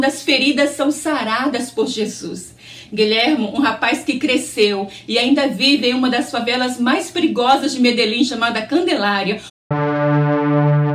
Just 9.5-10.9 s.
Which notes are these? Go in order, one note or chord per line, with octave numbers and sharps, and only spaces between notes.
D3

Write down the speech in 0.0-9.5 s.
as feridas são saradas por Jesus. Guilhermo, um rapaz que cresceu e ainda vive em uma das favelas mais perigosas de Medellín, chamada Candelária,